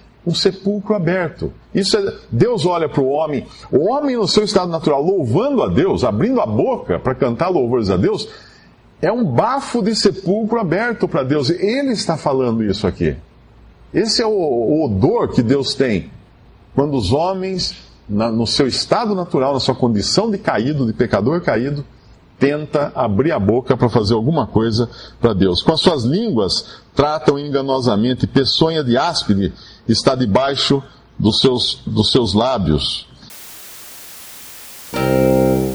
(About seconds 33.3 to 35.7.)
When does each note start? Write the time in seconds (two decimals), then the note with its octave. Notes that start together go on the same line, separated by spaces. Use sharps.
34.94 C2 C4 A#4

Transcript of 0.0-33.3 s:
um sepulcro aberto. Isso é, Deus olha para o homem, o homem no seu estado natural, louvando a Deus, abrindo a boca para cantar louvores a Deus, é um bafo de sepulcro aberto para Deus. Ele está falando isso aqui. Esse é o, o odor que Deus tem quando os homens, na, no seu estado natural, na sua condição de caído, de pecador caído, tenta abrir a boca para fazer alguma coisa para Deus. Com as suas línguas, tratam enganosamente, peçonha de áspide está debaixo dos seus, dos seus lábios,